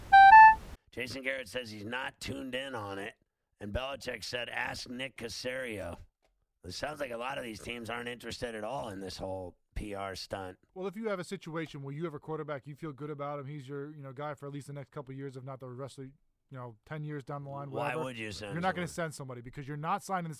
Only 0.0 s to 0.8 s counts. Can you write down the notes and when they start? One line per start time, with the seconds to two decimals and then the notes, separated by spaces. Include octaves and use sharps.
0.13 G5
0.32 A5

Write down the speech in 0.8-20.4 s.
Jason Garrett says he's not tuned in on it. And Belichick said, ask Nick Caserio. It sounds like a lot of these teams aren't interested at all in this whole PR stunt. Well, if you have a situation where you have a quarterback, you feel good about him. He's your, you know, guy for at least the next couple of years, if not the rest of, you know, ten years down the line. Why would you send You're not going to send somebody because you're not signing this